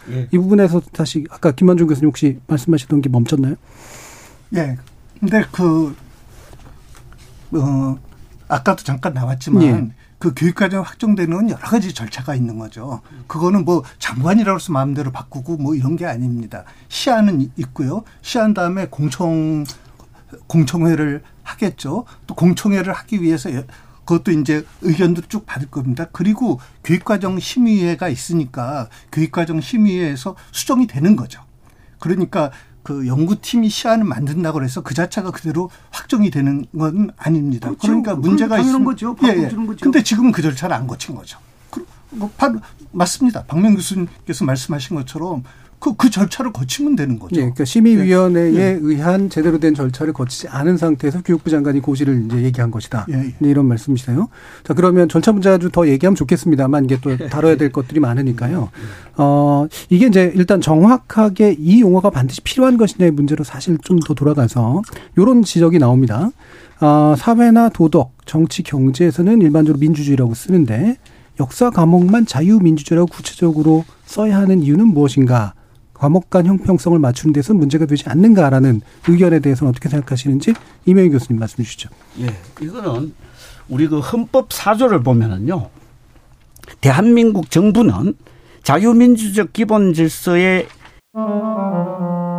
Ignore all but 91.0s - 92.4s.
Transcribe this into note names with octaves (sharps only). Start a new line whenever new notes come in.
A3
G#3
A3
G3
F3
F#3
F3